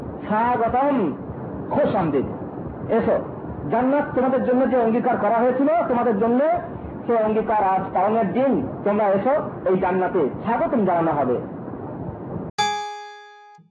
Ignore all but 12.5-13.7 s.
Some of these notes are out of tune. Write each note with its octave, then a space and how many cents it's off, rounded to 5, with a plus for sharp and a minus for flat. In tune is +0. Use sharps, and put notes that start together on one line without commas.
G#4 +0 D6 -10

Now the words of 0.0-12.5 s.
স্বাগতম খোশ আমদিদ এসো জান্নাত তোমাদের জন্য যে অঙ্গীকার করা হয়েছিল তোমাদের জন্য সে অঙ্গীকার আজ পালনের দিন তোমরা এসো এই জান্নাতে স্বাগতম জানানো হবে